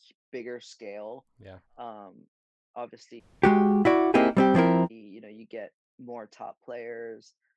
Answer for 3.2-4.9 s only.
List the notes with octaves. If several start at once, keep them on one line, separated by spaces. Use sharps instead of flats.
G#3 F#4 G4
E4 F#4 D5
A#3 C4 D#4 E4 G4 G#4
G3 C4 G4
F3 C4 E4 A#4